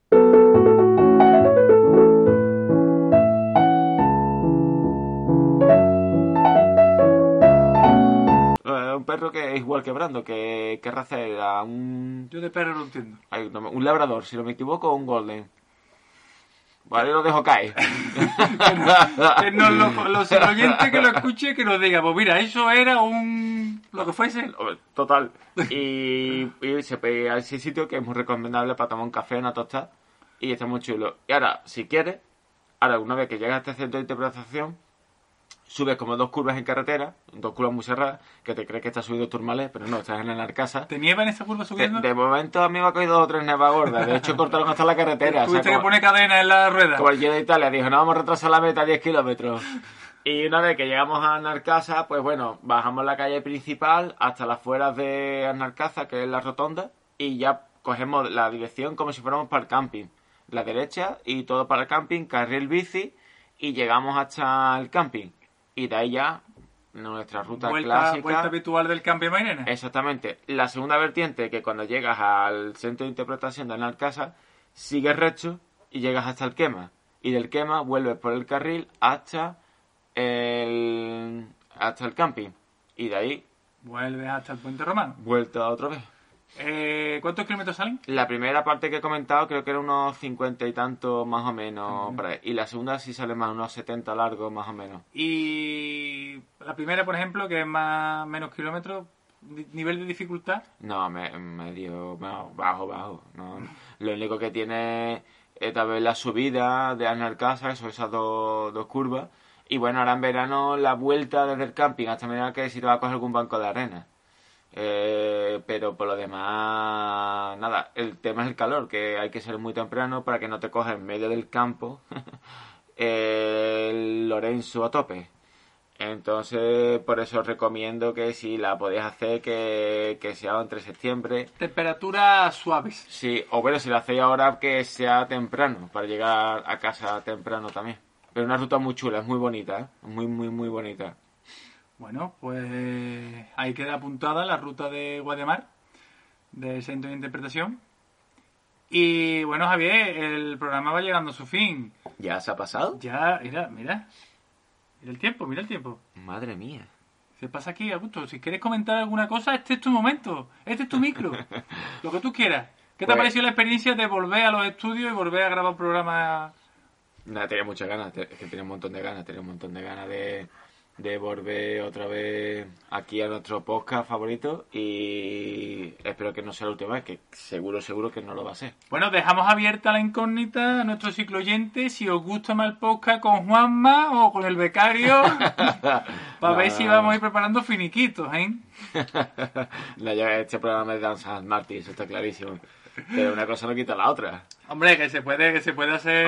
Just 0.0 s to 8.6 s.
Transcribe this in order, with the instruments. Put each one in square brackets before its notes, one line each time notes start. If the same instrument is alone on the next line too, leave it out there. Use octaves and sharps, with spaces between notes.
[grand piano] F#3 B3 A4
A4
A2 F#4
A4
F#4
E3 A3 C#4 F#4
F#5
E5
A2 C#5
B4
A4
E3 A3 C#4
F#4
A4
A2 B4
E3 C#4
A2 E5
E3 C#4 F#5
C#2 A5
C#3 E3
C#2
C#3 E3
C#5
F#2 E5
E3 C#4
A5
F#5
F#2 E5
E5
E3 C#4 C#5
C#5
C#2 E5
A5
B2 A3 C#4 F#5
C#2 A5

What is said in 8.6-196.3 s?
eh, un perro que es igual que Brando, que ¿qué raza era? Un, Yo de perro no entiendo. ay, no me- un labrador, si no me equivoco, o un golden. Vale, lo dejo caer. Que nos lo- los oyentes que lo escuche que nos diga, pues mira, eso era un... lo que fuese. Total. Y, y se a ese sitio que es muy recomendable para tomar un café, una tostada. Y está muy chulo. Y ahora, si quieres, ahora una vez que llegas a este centro de interpretación, subes como dos curvas en carretera, dos curvas muy cerradas, que te crees que estás subido turmales, pero no, estás en la Narcasa. ¿Te nieva en esa curva subiendo? de momento a mí me ha cogido dos o tres nevas gordas. De hecho, cortaron hasta la carretera. o sea, Tuviste que como- poner cadena en la rueda. como el Giro de Italia, dijo, no, vamos a retrasar la meta 10 kilómetros. Y una vez que llegamos a Narcasa, pues bueno, bajamos la calle principal hasta las afueras de Narcaza, que es la rotonda, y ya cogemos la dirección como si fuéramos para el camping. La derecha y todo para el camping, carril bici, y llegamos hasta el camping. Y de ahí ya nuestra ruta vuelta, clásica. vuelta habitual del Campi Mairena. Exactamente. La segunda vertiente, que cuando llegas al centro de interpretación de Narcasa, sigues recto y llegas hasta el quema. Y del quema vuelves por el carril hasta el, hasta el camping. Y de ahí, Vuelves hasta el Puente Romano. vuelta otra vez. Eh, ¿Cuántos kilómetros salen? La primera parte que he comentado creo que era unos cincuenta y tantos más o menos. Y la segunda sí sale más, unos 70 largos más o menos. Y la primera, por ejemplo, que es más menos kilómetros, nivel de dificultad. No, me- medio no, bajo, bajo. No. Lo único que tiene es tal vez la subida de Arnalcasa, eso, esas dos, dos curvas. Y bueno, ahora en verano la vuelta desde el camping hasta mañana que si te vas a coger algún banco de arena. Eh, pero por lo demás, nada, el tema es el calor, que hay que ser muy temprano para que no te coja en medio del campo el Lorenzo a tope. Entonces, por eso os recomiendo que si la podéis hacer, que, que sea entre septiembre. Temperaturas suaves. Sí, o bueno, si la hacéis ahora, que sea temprano, para llegar a casa temprano también. Pero una ruta muy chula, es muy bonita, ¿eh? Muy, muy, muy bonita. Bueno, pues ahí queda apuntada la ruta de Guademar, del Centro de Interpretación. Y bueno, Javier, el programa va llegando a su fin. ¿Ya se ha pasado? Ya, mira, mira. Mira el tiempo, mira el tiempo. Madre mía. Se pasa aquí, Augusto. Si quieres comentar alguna cosa, este es tu momento. Este es tu micro. Lo que tú quieras. ¿Qué te ha Pues- parecido la experiencia de volver a los estudios y volver a grabar un programa? Nada, tenía muchas ganas, es que tenía un montón de ganas, tenía un montón de ganas de, de volver otra vez aquí a nuestro podcast favorito y espero que no sea la última vez, que seguro, seguro que no lo va a ser. Bueno, dejamos abierta la incógnita a nuestro ciclo oyente si os gusta más el podcast con Juanma o con el becario. Para ver No, si no, vamos a ir preparando finiquitos, ¿eh? No, ya este programa es de San Martín, eso está clarísimo. Pero una cosa no quita la otra. Hombre, que se puede, que se puede hacer